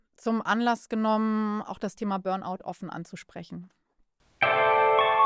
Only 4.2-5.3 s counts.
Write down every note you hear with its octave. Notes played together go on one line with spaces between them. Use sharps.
A4 C5 D5 E5 G5
A5 C#6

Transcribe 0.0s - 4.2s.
zum Anlass genommen, auch das Thema Burnout offen anzusprechen.